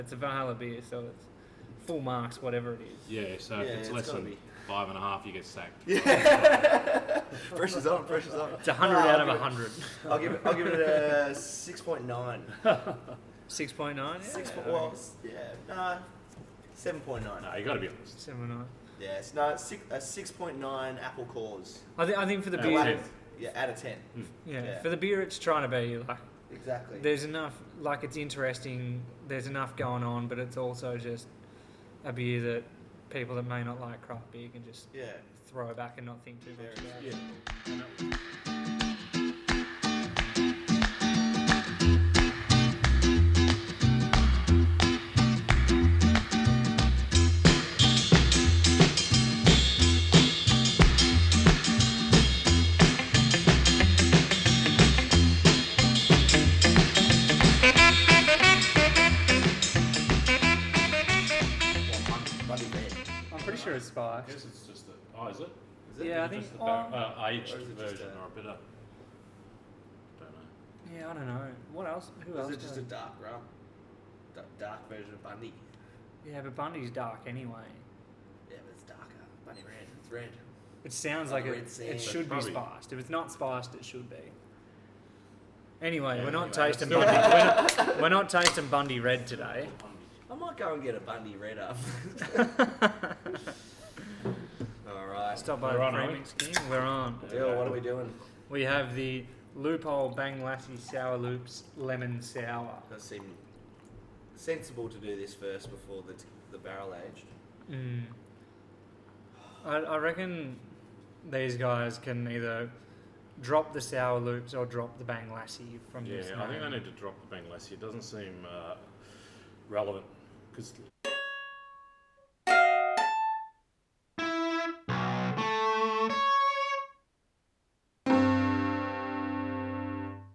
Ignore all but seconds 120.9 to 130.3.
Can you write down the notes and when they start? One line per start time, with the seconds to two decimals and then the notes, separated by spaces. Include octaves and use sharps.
121.05 C#5
122.47 F#4 D#5 F5
122.97 A5
124.19 E4
124.89 B1
125.38 A3
126.10 C#5
128.06 G2 C4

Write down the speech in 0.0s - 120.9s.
It's a Valhalla beer, so it's full marks, whatever it is. Yeah, so Yeah, if it's it's less gotta than be. five and a half, you get sacked. Pressure's on. Pressure's on. It's a hundred No, out of a hundred. I'll give it. I'll give it a six point nine. Six point nine. Six. point Well, yeah. No. Seven point nine. No, you got to be honest. seven nine. Yes. No. Six. A six point nine apple cores. I think I think for the Out beer, of Yeah. Out of ten. Hmm. yeah, Yeah. for the beer, it's trying to be like Exactly. there's enough, like it's interesting. There's enough going on, but it's also just a beer that people that may not like craft beer can just yeah. throw back and not think too much about. Yeah. Yeah, I think. just the bar- uh, aged Or is it just version a- or a bitter? Don't know. yeah, I don't know. What else? Who else? Is it just a does? dark rum? Da- Dark version of Bundy. Yeah, but Bundy's dark anyway. Yeah, but it's darker. Bundy red. It's red. It sounds Like like a it, sand. it should be probably- spiced. If it's not spiced, it should be. Anyway, Yeah, we're not anyway, tasting still- Bundy. We're not, we're not tasting Bundy Red today. I might go and get a Bundy red up. All right. Stop by We're the on, are we? framing scheme. We're on. Dill, what are we doing? We have the Loophole Bang Lassi Sour Loops Lemon Sour. That seem sensible to do this first before the, the barrel aged. Mm. I, I reckon these guys can either drop the Sour Loops or drop the Bang Lassi from Yeah, this. I think I name. need to drop the Bang Lassi. It doesn't seem uh, relevant because